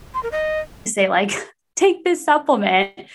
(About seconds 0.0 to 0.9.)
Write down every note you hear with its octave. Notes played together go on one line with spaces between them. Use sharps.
C6
A#4
D#5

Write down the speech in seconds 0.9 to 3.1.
say like take this supplement